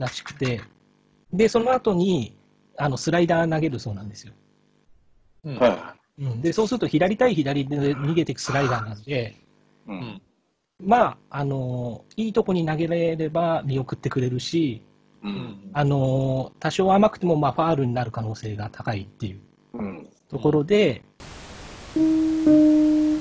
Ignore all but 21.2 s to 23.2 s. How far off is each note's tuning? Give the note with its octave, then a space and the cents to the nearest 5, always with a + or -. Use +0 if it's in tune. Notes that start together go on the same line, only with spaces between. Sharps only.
D#4 +30
D#4 -35